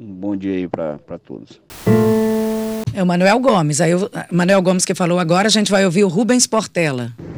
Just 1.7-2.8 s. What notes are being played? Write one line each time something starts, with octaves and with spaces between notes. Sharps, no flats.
A#2 A3